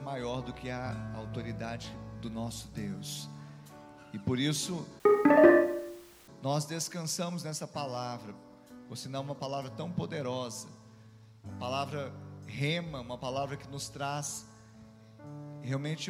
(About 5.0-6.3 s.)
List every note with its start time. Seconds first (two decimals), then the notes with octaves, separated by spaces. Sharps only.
5.05 G#4
5.25 D4
5.30 D5
5.37 D#5
5.44 F4 D5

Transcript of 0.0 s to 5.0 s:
maior do que a autoridade do nosso Deus. E por isso